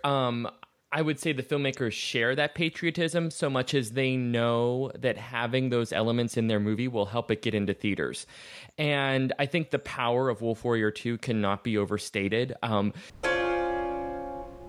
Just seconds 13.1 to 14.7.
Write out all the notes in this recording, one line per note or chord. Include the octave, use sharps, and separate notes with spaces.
C#4 F4 C5 D5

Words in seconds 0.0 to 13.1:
Um, I would say the filmmakers share that patriotism so much as they know that having those elements in their movie will help it get into theaters. And I think the power of Wolf Warrior 2 cannot be overstated. Um,